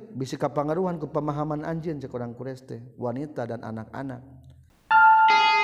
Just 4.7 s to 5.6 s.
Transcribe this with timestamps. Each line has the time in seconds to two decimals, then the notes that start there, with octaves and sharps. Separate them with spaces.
4.91 A5 F6
5.30 G#4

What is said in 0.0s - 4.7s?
bisi kapangaruhan ke pemahaman anjin cek orang kureste wanita dan anak-anak.